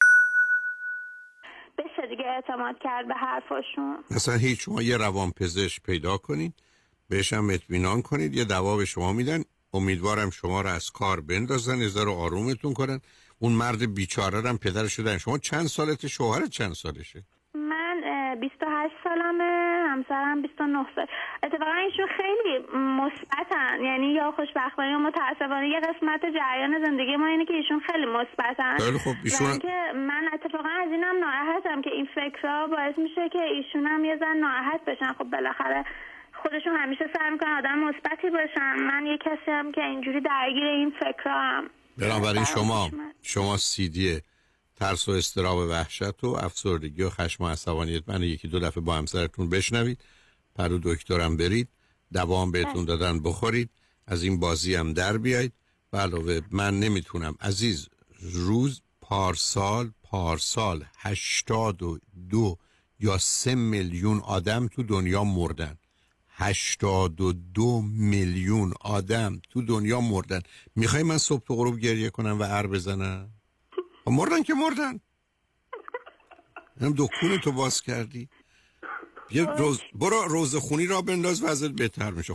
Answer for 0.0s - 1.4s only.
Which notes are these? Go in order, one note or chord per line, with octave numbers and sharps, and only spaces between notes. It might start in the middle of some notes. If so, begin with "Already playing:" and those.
F#6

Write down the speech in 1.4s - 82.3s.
بشه دیگه اعتماد کرد به حرفاشون. مثلا هیچ شما یه روان پزشک پیدا کنید بهش هم اطمینان کنید یه دوا به شما میدن امیدوارم شما رو از کار بندازن از رو آرومتون کنن. اون مرد بیچاره هم پدر شدن شما چند سالت شوهر چند سالشه؟ 28 سالمه همسرم 29 سال. اتفاقا ایشون خیلی مثبتن یعنی یا خوشبختانه یا متاسفانه. یه قسمت جریان زندگی ما اینه که ایشون خیلی مثبتن. خیلی خب ایشون که من اتفاقا از اینم ناراحتم که این فکرها باعث میشه که ایشون هم یه زن ناراحت بشن. خب بالاخره خودشون همیشه سعی می‌کنن آدم مثبتی باشن. من یه کسی هم که اینجوری درگیر این فکرها هم بنابراین شما. شما سیدیه ترس و استراب و وحشت و افسردگی و خشم و عصبانیت. من یکی دو دفعه با همسرتون بشنوید. پرو دکترم برید. دوام بهتون دادن بخورید. از این بازی هم در بیاید و علاوه من نمی‌تونم. عزیز روز پارسال پارسال هشتاد و دو یا سه میلیون آدم تو دنیا مردن. 82 میلیون آدم تو دنیا مردن. می‌خوای من صبح تو غروب گریه کنم و ار بزنم؟ مردن که مردن. هم دکون تو باز کردی. یه روز برو روز خونی را بنداز وضعت بهتر میشه.